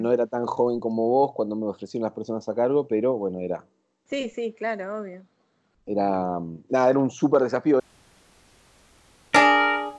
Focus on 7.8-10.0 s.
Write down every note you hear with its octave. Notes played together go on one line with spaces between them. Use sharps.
D4 G#4 A#4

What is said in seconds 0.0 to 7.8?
no era tan joven como vos cuando me ofrecieron las personas a cargo, pero bueno, era. Sí, sí, claro, obvio. Era, nada, era un súper desafío.